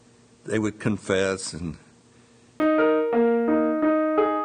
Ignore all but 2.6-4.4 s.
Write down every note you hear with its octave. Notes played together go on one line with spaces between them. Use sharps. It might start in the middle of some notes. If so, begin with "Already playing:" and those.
Already playing: D#4
A#4
A#3
D#4
D#4
G#4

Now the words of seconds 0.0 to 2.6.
they would confess and